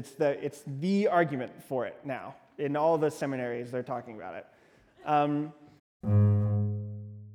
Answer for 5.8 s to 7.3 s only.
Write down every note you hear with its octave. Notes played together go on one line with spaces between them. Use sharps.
G#2